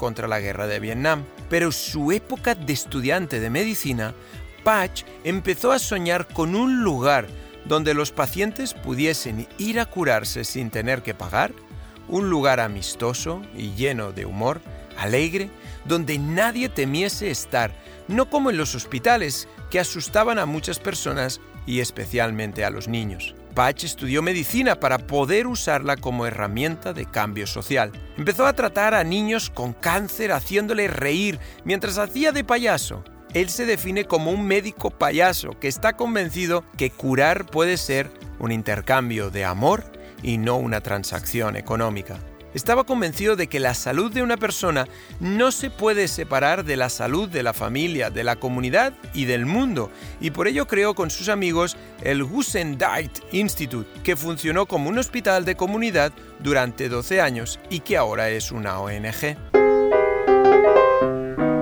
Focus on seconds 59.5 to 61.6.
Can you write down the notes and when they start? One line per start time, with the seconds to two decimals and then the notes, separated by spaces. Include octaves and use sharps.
59.54 C4 G#4
59.91 G4 B4 D#5
60.27 C4 G4
60.44 G4
60.52 G#4
60.64 G4 B4 D#5
60.76 C5
61.01 C3
61.37 D#3 B3 D#4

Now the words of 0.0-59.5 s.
contra la guerra de Vietnam. Pero su época de estudiante de medicina, Patch empezó a soñar con un lugar donde los pacientes pudiesen ir a curarse sin tener que pagar un lugar amistoso y lleno de humor, alegre, donde nadie temiese estar, no como en los hospitales que asustaban a muchas personas y especialmente a los niños. Patch estudió medicina para poder usarla como herramienta de cambio social. Empezó a tratar a niños con cáncer haciéndoles reír mientras hacía de payaso. Él se define como un médico payaso que está convencido que curar puede ser un intercambio de amor y no una transacción económica. Estaba convencido de que la salud de una persona no se puede separar de la salud de la familia, de la comunidad y del mundo, y por ello creó con sus amigos el Gusendite Institute, que funcionó como un hospital de comunidad durante 12 años y que ahora es una ONG.